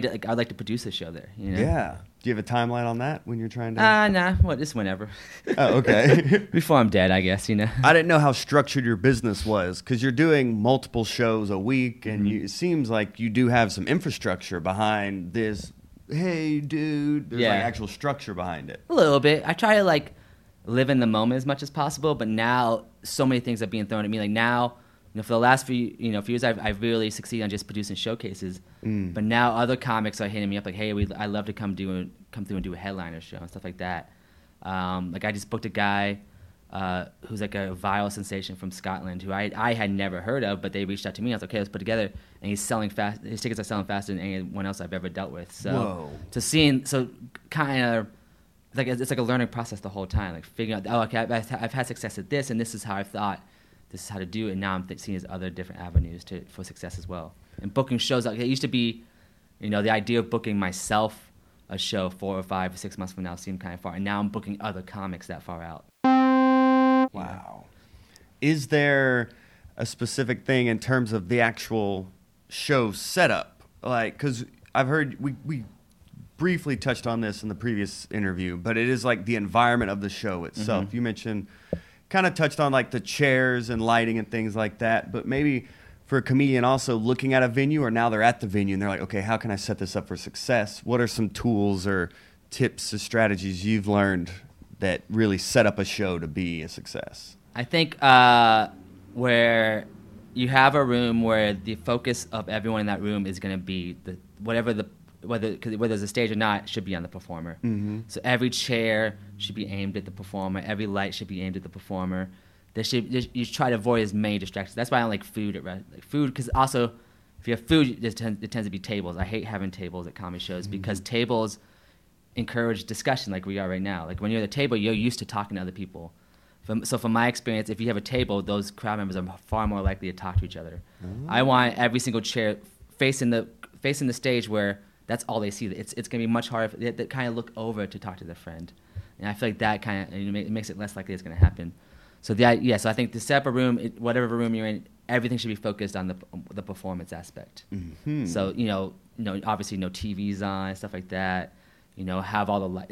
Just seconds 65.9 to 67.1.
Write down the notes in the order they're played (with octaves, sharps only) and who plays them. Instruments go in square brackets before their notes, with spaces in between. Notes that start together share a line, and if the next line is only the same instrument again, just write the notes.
[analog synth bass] C4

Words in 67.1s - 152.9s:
you know? Wow. Is there a specific thing in terms of the actual show setup? Like, because I've heard we, we briefly touched on this in the previous interview, but it is like the environment of the show itself. Mm-hmm. You mentioned, kind of touched on like the chairs and lighting and things like that, but maybe for a comedian also looking at a venue or now they're at the venue and they're like, okay, how can I set this up for success? What are some tools or tips or strategies you've learned that really set up a show to be a success? I think uh, where you have a room where the focus of everyone in that room is going to be the whatever the whether whether there's a stage or not should be on the performer. Mm-hmm. So every chair should be aimed at the performer. Every light should be aimed at the performer. There should there- you try to avoid as many distractions. That's why I don't like food at like food because also if you have food, it tends, it tends to be tables. I hate having tables at comedy shows because tables encourage discussion like we are right now. Like when you're at the table, you're used to talking to other people. From, so from my experience, if you have a table, those crowd members are far more likely to talk to each other. I want every single chair facing the facing the stage where that's all they see. It's it's gonna be much harder. For, they, they kind of look over to talk to their friend, and I feel like that kind of it makes it less likely it's gonna happen. So the yeah, so I think to set up a room, it, whatever room you're in, everything should be focused on the the performance aspect. Mm-hmm. So you know, you know, obviously no TVs on stuff like that. You know, have all the light.